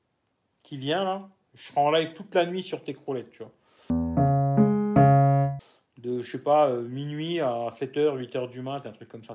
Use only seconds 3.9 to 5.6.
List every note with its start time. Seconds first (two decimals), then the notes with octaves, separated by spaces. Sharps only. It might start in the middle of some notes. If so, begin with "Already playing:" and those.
Already playing: E2
4.17 C#3
4.57 G#3
4.96 C#3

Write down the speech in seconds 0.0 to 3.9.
qui vient là, je serai en live toute la nuit sur tes croulettes, tu vois.